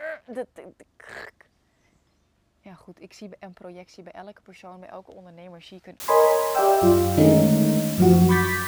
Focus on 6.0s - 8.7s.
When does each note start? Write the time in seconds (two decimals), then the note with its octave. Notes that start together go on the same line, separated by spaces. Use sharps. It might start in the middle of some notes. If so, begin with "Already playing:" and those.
6.08 A#4 C#5 D#5 G#5 B5 C6
6.55 G4 D5 E5 F5 G5 E6
6.82 F#2 F4
7.17 D3 D#3 G#3 A3 C#4 D#4
7.98 F#2 F3 F#4
8.29 B5 C#6 D6 G6 A6 B6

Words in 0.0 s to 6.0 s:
uh, ja, goed, ik zie een projectie bij elke persoon, bij elke ondernemer, zie ik een